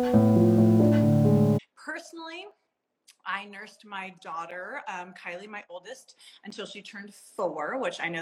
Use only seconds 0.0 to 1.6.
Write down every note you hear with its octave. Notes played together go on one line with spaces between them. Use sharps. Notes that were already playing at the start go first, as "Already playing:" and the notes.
Already playing: B3
A2
F3
A2
D4
D3
G#3